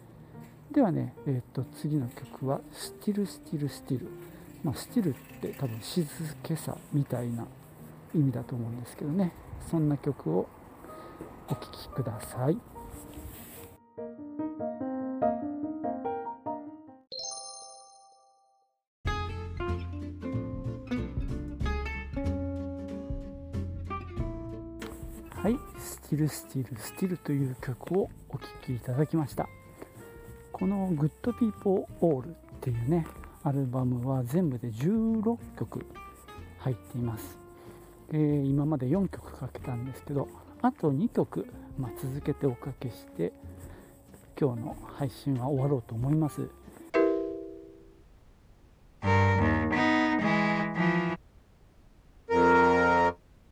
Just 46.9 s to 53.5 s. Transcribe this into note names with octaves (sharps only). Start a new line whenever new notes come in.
E4 G4 A#4 B4 E5
G2 A#4
D#2
B3 D#4
E3 G#3
E3 F3
F2 A#4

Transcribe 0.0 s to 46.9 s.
ではね、えー、と次の曲は「Still Still Still」まあ、 Still って多分静 けさみたいな意味だと思うんですけどねそんな曲をお聴きください。はい、 Still Still Still という曲をお聴きいただきました。この Good People All っていうね、アルバムは全部で16曲 入っています。えー、今まで4曲かけたんですけど、あと2曲、まあ、続けておかけして、今日の配信は終わろうと思います。